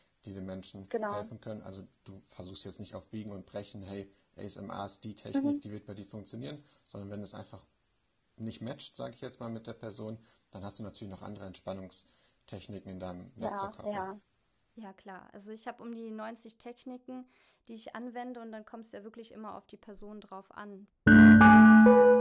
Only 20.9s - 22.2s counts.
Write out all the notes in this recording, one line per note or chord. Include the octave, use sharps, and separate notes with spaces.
C2 G2 A3 D4 F#6 G6
A3 G#5 D6 F#6
B4